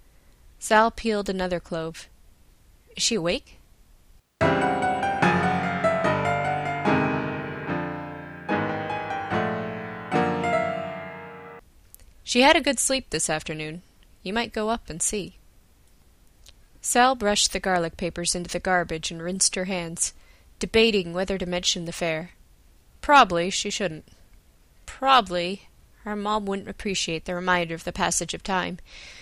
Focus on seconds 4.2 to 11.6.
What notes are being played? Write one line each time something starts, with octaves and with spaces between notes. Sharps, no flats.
C#2 C#3 E3 G3 C4 E5
F#5
F#5
G5
F#1 F#2 C#3 F3 G#5
F#5
F5
E5
G1 G2 D3 D#5
F5
F#5
F5
G1 F2 C3 D#3 G#3 G#5
F2 D3 F3
A1 G#2 D#3 G#3 B3 G#5
G5
G#5
G5
A#1 G#2 F3 A3 F#5
F#2 D3 F3 A#3 F#5
F5
E5